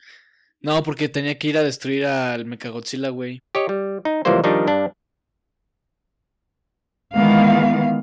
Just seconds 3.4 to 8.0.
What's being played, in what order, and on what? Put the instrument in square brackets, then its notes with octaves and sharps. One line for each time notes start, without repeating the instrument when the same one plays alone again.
[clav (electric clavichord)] G4 C#5 D#5
G3
D#4
C#2 E3 F3 G3 A#3 C5
D#3 F3 G3 D4 D#4
G2 D4
[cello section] D#3 E3 G#3 B3 F5